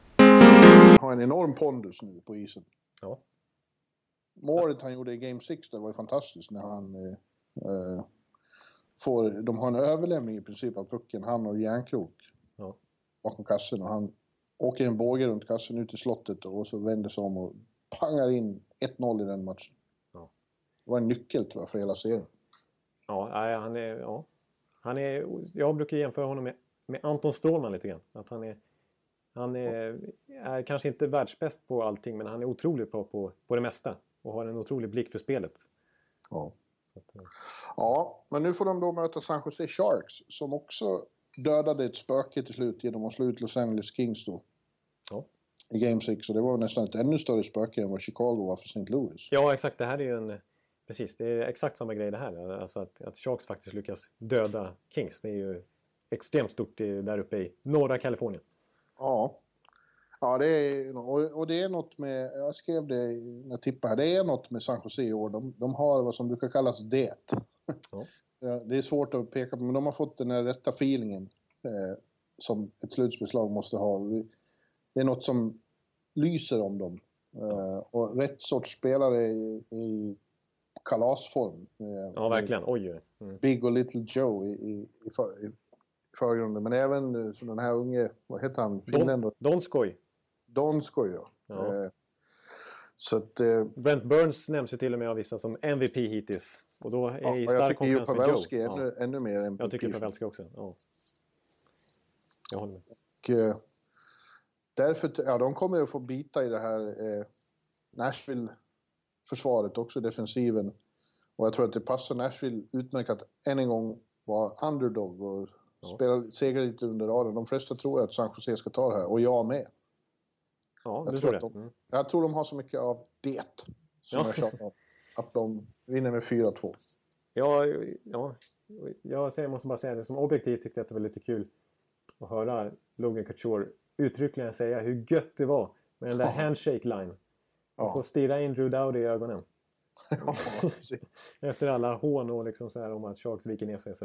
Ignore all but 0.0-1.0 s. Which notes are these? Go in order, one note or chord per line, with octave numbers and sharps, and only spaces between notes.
G#3 C4
G3 A#3
A#3
F3 G#3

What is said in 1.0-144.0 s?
har en enorm pondus nu på isen. Ja. Målet han gjorde i Game 6 det var ju fantastiskt när han eh, eh, får... De har en överlämning i princip av pucken, han och Järnkrok. Ja. Bakom kassen och han åker en båge runt kassen ut i slottet och så vänder sig om och pangar in 1-0 i den matchen. Ja. Det var en nyckel tror jag för hela serien. Ja, han är... Ja. Han är... Jag brukar jämföra honom med, med Anton Strålman lite grann. Att han är... Han är, är kanske inte världsbäst på allting men han är otroligt bra på, på det mesta. Och har en otrolig blick för spelet. Ja. Att, eh, Ja, men nu får de då möta San Jose Sharks som också dödade ett spöke till slut genom att slå ut Los Angeles Kings då. ja. I Game 6 och det var nästan ett ännu större spöke än vad Chicago var för St. Louis. ja, exakt. Det här är ju en... Precis, det är exakt samma grej det här. Alltså att, att Sharks faktiskt lyckas döda Kings. Det är ju extremt stort där uppe i norra Kalifornien. Ja. Ja, det är, och, det är något med, jag skrev det när jag tippade det är något med San Jose i år. De, de har vad som brukar kallas det. Ja. Det är svårt att peka på, men de har fått den här rätta feelingen eh, som ett slutspelslag måste ha. Det är något som lyser om dem. Eh, och rätt sorts spelare i, i kalasform. Eh, Ja, verkligen. Oj. Mm. Big och Little Joe i, i, i förgrunden. Men även eh, som den här unge, vad heter han, finländaren? Don, Donskoj. Donskoj ja. Ja. Eh, så att... Eh, Brent Burns nämns ju till och med av vissa som MVP hittills. Och då är ja, i jag stark tycker konkurrens med Joe. ännu, Ja. ännu mer än Jag tycker Pavelski. Också. Ja. Jag håller med. Och, eh, därför, ja, de kommer ju att få bita i det här eh, Nashville-försvaret också, defensiven. Och jag tror att det passar Nashville utmärkt att än en gång vara underdog och spela, segla lite under raden. De flesta tror att San Jose ska ta det här, och jag med. Ja, Jag tror, det? de, Mm. jag tror de har så mycket av det, som Ja. jag tjatar om, att de vinner med 4-2. Ja, ja, jag säger- måste bara säga det. Som objektiv tyckte jag att det var lite kul att höra Logan Couture uttryckligen säga hur gött det var med den där Ja. handshake line. Ja. Få stirra in Drew Dowdy i ögonen. Ja. Efter alla hån och liksom så här om att Sharks viker ner sig. Så,